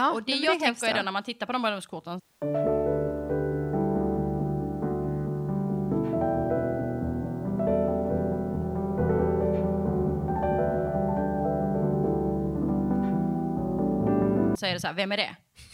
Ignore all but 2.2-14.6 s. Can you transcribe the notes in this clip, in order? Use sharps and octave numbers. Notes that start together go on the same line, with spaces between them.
D3 D5
E5
D2 A4 D5
D3 G4 B4
D3
D3 G4 B4
D3
G3 E4 A4
D2
D2
D2
D3
D2
D3
D2
G3
D2
B2 E4 A4
E2 E5
D5 G5
E1
B4 E5
B2
B2
E2
E2
G3
E5
E1 A4 D5
G3
D5
E1 G4 B4
G3
E1
G3
E1 B4
A4
E1 G4 B4
G3 A4 D5
G3
D2
D2
D2 G5
A5
D5 G5
D2
B4 E5
D2
E5
D5 G5
G3
A5
D3 D5 G5
D3 G5
B4 E5
G3
A4 D5
D2
G4
D2 E4 A4
G3
G3
D4
B3 E4
G3
G3 B3
E3
G3
B1
G3 A3 D4
A2
D4 G4
G3
B3 E4